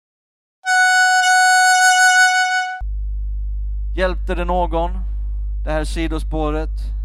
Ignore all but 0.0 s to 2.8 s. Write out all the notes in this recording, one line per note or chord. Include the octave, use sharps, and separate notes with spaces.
F#5
F#5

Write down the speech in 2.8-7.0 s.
hjälpte det någon? Det här sidospåret?